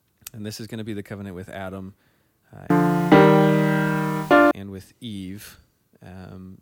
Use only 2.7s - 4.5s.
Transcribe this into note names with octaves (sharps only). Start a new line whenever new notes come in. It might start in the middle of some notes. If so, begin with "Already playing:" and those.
Already playing: D3 F3
D#3 G3
D4 F4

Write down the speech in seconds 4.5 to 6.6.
and with Eve um,